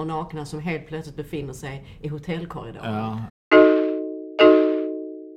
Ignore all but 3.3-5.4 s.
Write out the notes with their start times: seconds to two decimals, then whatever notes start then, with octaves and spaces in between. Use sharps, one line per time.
3.52 D#4 F#4 A4 D#5
4.39 D#4 F#4 A4 D#5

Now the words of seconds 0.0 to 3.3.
nakna som helt plötsligt befinner sig i hotellkorridoren? Ja,